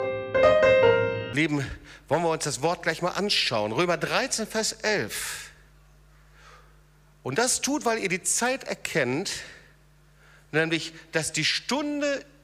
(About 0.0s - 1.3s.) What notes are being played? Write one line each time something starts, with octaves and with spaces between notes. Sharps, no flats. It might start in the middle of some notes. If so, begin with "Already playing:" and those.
Already playing: G4 C5
C5
D#5
C5
A#4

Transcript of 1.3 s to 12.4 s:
Lieben, wollen wir uns das Wort gleich mal anschauen. Römer 13, Vers 11. Und das tut, weil ihr die Zeit erkennt, nämlich, dass die Stunde